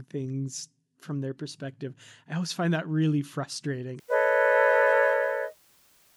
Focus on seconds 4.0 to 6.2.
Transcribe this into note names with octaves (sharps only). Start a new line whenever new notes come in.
A4 B4 C#5 D#5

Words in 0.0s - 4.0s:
things from their perspective, I always find that really frustrating.